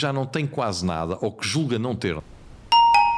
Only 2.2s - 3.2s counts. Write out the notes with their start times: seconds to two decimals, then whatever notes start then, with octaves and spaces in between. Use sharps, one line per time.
2.72 A#5
2.94 G#5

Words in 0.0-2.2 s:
já não tem quase nada ou que julga não ter